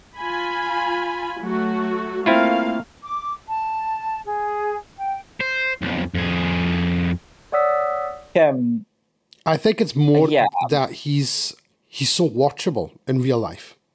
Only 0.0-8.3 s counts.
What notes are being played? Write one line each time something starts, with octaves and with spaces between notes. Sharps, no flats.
F4 G#5 B5
F#3 A3 F#4
A3 A#3 C4 E4 F4 F5
D6
A5
G#4
G5
C5
B1 F2
F2 G#4
C#5 D5 F#5 D#6 E6 B6